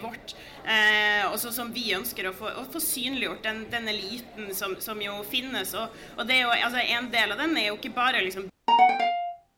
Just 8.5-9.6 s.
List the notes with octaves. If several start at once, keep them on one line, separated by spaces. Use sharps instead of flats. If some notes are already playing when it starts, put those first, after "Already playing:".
A#5
F#5
G5
F5